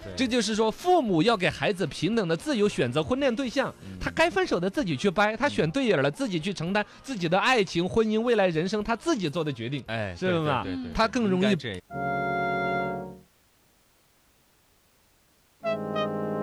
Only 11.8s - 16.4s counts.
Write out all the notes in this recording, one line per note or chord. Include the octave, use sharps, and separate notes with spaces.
D2 C#3 F#3 A#3 F5
G2 D#3 G#3 C4 E5
D#5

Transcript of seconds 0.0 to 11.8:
这就是说，父母要给孩子平等的自由选择婚恋对象，嗯他该分手的自己去掰，他选对眼了自己去承担自己的爱情、婚姻、未来人生，他自己做的决定。哎，是吧对对对对他更容易应该这样。